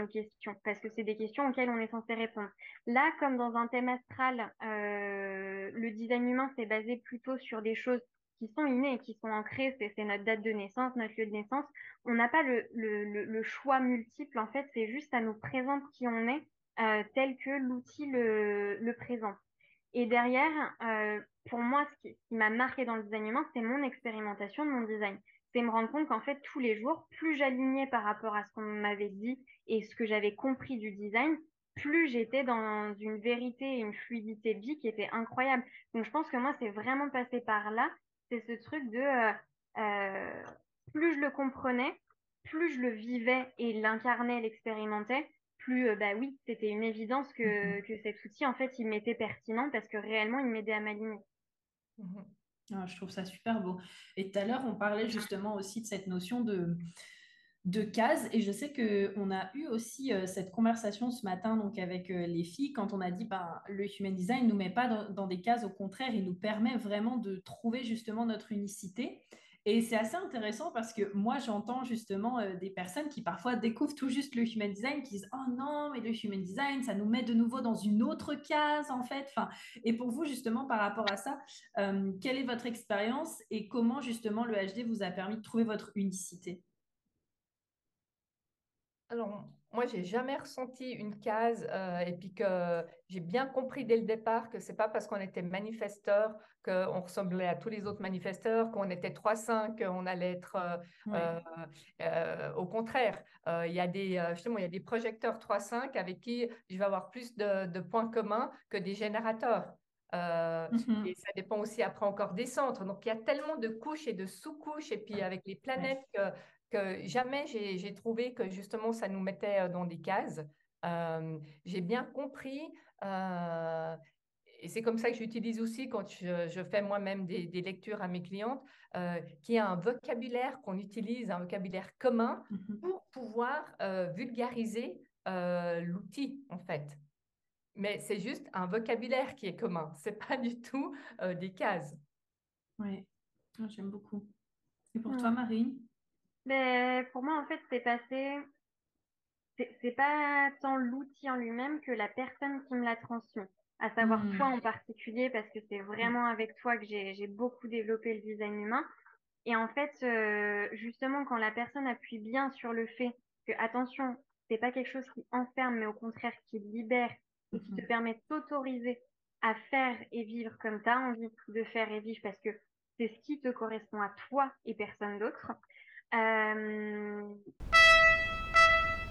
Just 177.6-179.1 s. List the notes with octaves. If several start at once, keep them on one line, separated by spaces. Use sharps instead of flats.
E5
E5